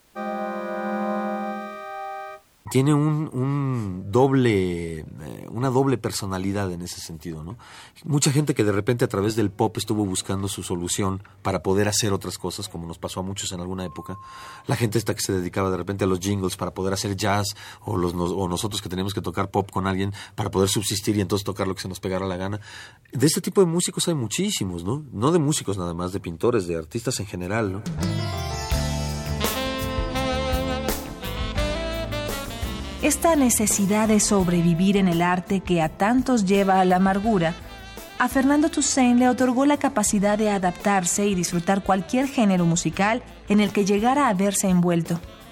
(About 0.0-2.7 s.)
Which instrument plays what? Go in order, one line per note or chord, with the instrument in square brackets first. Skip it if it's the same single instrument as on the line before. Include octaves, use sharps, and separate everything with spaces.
[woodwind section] F3 G3 G#3 [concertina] G4 D#5 G5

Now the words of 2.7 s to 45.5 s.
tiene un, un doble, eh, una doble personalidad en ese sentido, ¿no? Mucha gente que de repente a través del pop estuvo buscando su solución para poder hacer otras cosas, como nos pasó a muchos en alguna época. La gente esta que se dedicaba de repente a los jingles para poder hacer jazz, o, los, o nosotros que teníamos que tocar pop con alguien para poder subsistir y entonces tocar lo que se nos pegara la gana. De este tipo de músicos hay muchísimos, ¿no? No de músicos nada más, de pintores, de artistas en general, ¿no? Esta necesidad de sobrevivir en el arte que a tantos lleva a la amargura, a Fernando Toussaint le otorgó la capacidad de adaptarse y disfrutar cualquier género musical en el que llegara a verse envuelto.